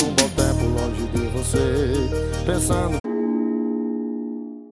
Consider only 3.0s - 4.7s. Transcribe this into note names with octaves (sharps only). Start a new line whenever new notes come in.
A#3 D4 E4 F4 G#4